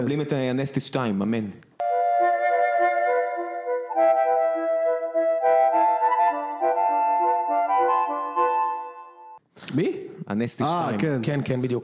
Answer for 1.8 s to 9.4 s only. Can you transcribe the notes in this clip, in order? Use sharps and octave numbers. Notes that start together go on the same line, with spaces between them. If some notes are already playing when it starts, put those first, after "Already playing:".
Already playing: D5 F5
B4
F4
B4
F4
B4
F4
B4
A5
E4 E5 G5
E5 G5
B4
E5
E4
B4
E4 E5
B4 E5 G5
E4 F5 A5
B4 A5
B5
F5 A5
D4
F4 B4 E5 G5
F5 A5
D4
F4 B4
D4 F5 A5
G5 B5
F4 B4
A5 C6
D4
F4 B4 A5 C6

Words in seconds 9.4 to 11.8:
מי? הנסטיס אה, 2. כן. כן, כן, בדיוק.